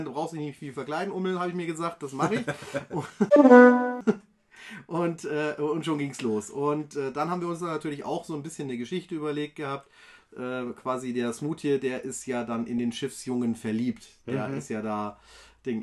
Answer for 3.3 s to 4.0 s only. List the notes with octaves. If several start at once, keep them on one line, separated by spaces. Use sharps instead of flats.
D5
D4
C4
B3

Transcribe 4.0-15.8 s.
und, äh, und schon ging's los. Und äh, dann haben wir uns dann natürlich auch so ein bisschen eine Geschichte überlegt gehabt. Äh, quasi der Smoothie, der ist ja dann in den Schiffsjungen verliebt. Der ist ja da Ding.